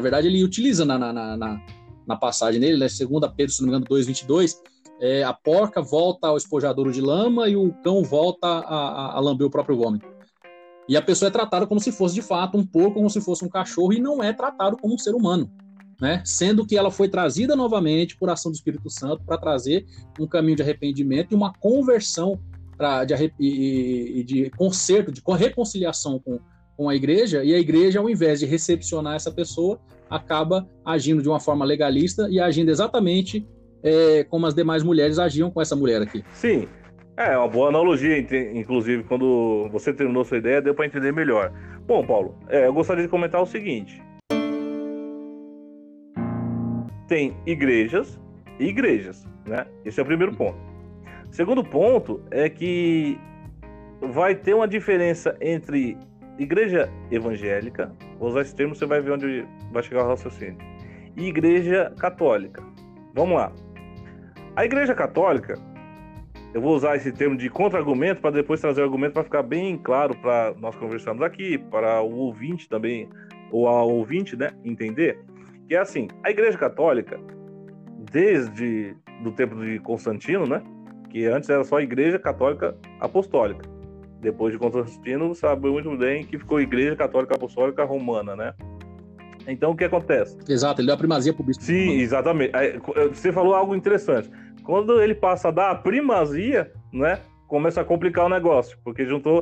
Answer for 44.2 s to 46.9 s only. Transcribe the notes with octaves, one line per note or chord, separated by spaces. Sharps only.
A3 D4
F2 A#2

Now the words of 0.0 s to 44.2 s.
na verdade ele utiliza na, na, na, na passagem dele, né? Segunda Pedro, se não me engano, 2,22, é, a porca volta ao espojadouro de lama e o cão volta a, a, a lamber o próprio vômito. E a pessoa é tratada como se fosse de fato um porco, como se fosse um cachorro, e não é tratado como um ser humano. Né? Sendo que ela foi trazida novamente por ação do Espírito Santo para trazer um caminho de arrependimento e uma conversão pra, de, e, e de conserto, de reconciliação com, com a igreja, e a igreja, ao invés de recepcionar essa pessoa, acaba agindo de uma forma legalista e agindo exatamente é, como as demais mulheres agiam com essa mulher aqui. Sim, é uma boa analogia, inclusive, quando você terminou sua ideia, deu para entender melhor. Bom, Paulo, é, eu gostaria de comentar o seguinte: